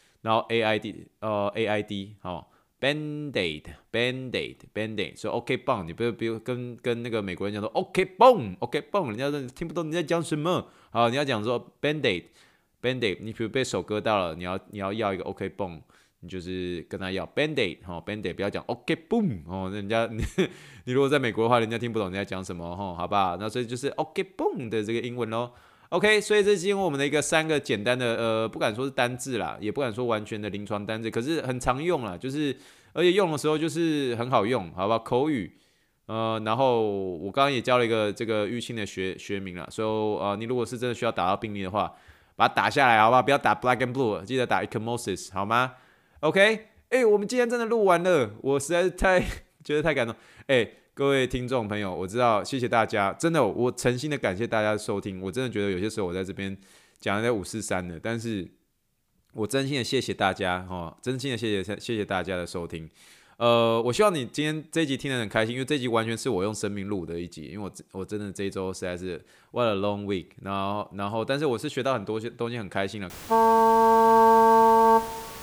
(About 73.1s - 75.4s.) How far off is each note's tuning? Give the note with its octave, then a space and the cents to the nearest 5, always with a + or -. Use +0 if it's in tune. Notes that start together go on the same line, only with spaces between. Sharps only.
A3 +45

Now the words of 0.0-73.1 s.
然后 A I D，呃，A I D 哈，Band-Aid，Band-Aid，Band-Aid，所以 OK 棒，你不要不要跟跟那个美国人讲说 OK 棒，OK 棒，人家听不懂你在讲什么。好，你要讲说 Band-Aid，Band-Aid，你比如被手割到了，你要你要要一个 OK 棒。你就是跟他要 Band-Aid 哈，Band-Aid 不要讲 OK Boom 哦，人家你 如果在美国的话，人家听不懂你在讲什么哈，好吧？那所以就是 OK 棒的这个英文喽。OK，所以这是因为我们的一个三个简单的呃，不敢说是单字啦，也不敢说完全的临床单字，可是很常用啦，就是 而且用的时候就是很好用，好吧？口语呃，然后我刚刚也教了一个这个淤青的学学名了，所以呃，你如果是真的需要打到病历的话，把它打下来，好吧？不要打 Black and Blue，记得打 Ecchymosis 好吗？OK，哎、我们今天真的录完了，我实在是太 觉得太感动。哎、各位听众朋友，我知道，谢谢大家，真的，我诚心的感谢大家的收听。我真的觉得有些时候我在这边讲的在五四三的，但是我真心的谢谢大家，哈，真心的谢谢谢谢大家的收听。呃，我希望你今天这一集听得很开心，因为这一集完全是我用生命录的一集，因为我我真的这一周实在是 what a long week，然后然后，但是我是学到很多些东西，很开心了。